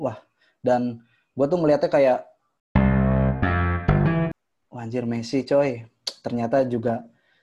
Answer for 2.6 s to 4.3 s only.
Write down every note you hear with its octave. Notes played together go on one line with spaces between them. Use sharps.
C2
F2
G1
E3